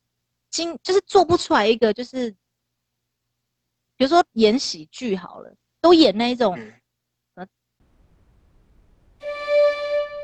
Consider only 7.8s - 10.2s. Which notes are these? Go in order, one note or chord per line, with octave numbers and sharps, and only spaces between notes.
D5